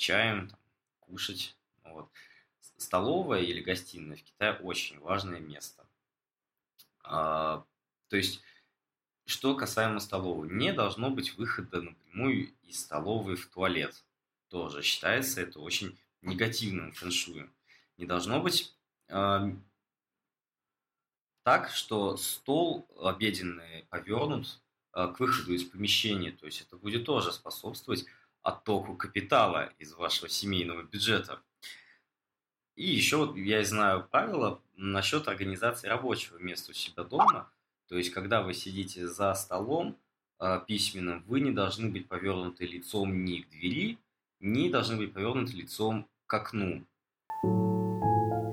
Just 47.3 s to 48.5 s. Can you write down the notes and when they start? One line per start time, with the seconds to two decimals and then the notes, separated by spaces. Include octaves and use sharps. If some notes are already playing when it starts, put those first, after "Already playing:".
Already playing: A5
47.43 A2 F#3
48.02 A2 F3 G#5
48.31 F5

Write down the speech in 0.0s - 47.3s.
чаем, там, кушать. Вот столовая или гостиная в Китае очень важное место. А, то есть, что касаемо столовой, не должно быть выхода напрямую из столовой в туалет. Тоже считается это очень негативным фэншуем. Не должно быть э, так, что стол обеденный повернут э, к выходу из помещения. То есть это будет тоже способствовать оттоку капитала из вашего семейного бюджета. И еще я знаю правила насчет организации рабочего места у себя дома. То есть, когда вы сидите за столом э, письменным, вы не должны быть повернуты лицом ни к двери, ни должны быть повернуты лицом к окну.